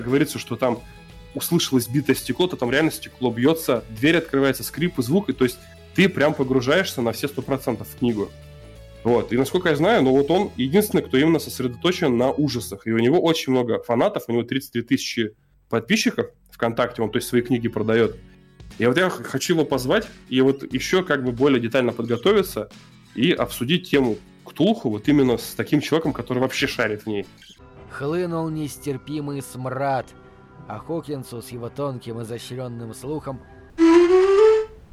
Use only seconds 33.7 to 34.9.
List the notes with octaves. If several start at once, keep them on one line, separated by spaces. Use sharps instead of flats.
E4
F4
F#4
G4
A4